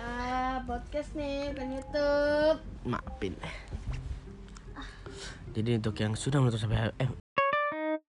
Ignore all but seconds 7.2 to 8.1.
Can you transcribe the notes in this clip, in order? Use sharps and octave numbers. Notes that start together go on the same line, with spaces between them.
C#5
D5
D#4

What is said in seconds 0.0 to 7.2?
ah, podcast nih, kan YouTube. Maafin. Jadi untuk yang sudah menonton sampai eh